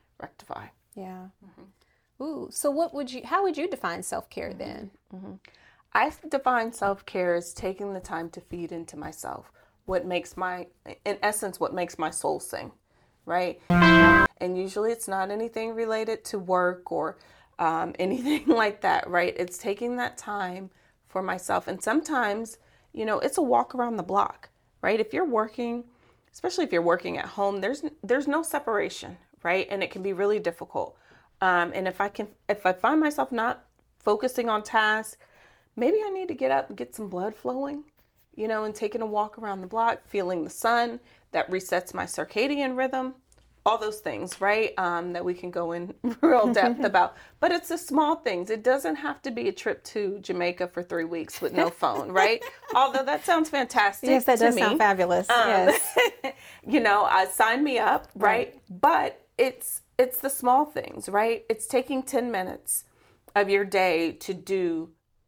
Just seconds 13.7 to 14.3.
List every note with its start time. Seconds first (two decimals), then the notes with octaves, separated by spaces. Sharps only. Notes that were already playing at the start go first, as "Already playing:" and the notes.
Already playing: F3
13.81 E4 C5
14.00 G2